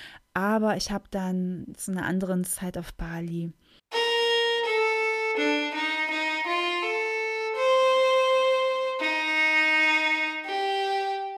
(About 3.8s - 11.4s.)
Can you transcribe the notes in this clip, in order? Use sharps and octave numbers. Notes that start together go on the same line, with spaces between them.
A#4
A4
D4
D#4
D#4
F4
A4
C5
D#4
G4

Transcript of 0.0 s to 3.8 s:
Aber ich habe dann zu einer anderen Zeit auf Bali